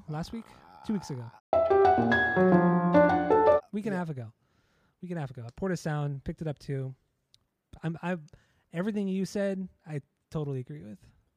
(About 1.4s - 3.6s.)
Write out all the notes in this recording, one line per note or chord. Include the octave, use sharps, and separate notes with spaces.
E5
G4
F#5
A#2
G#6
F#3
F3
D4
F#5
A4
D5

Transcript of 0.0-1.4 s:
Last week? Two weeks ago?